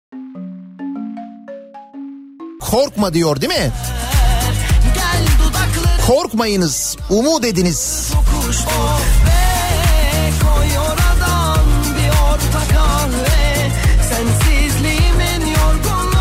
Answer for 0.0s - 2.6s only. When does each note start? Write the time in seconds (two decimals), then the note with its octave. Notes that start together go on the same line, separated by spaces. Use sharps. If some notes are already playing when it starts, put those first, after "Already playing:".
0.12 C4
0.35 F#3
0.79 C#4
0.96 A3
1.17 F5
1.48 C#5
1.74 G#5
1.94 C#4
2.40 E4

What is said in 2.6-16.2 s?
Korkma diyor değil mi? Korkmayınız, umut ediniz. kuş